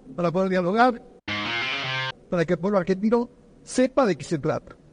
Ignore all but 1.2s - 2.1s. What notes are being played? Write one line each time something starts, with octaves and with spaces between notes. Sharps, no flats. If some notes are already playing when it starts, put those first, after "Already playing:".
G#2
A#2
C3
C#3
C3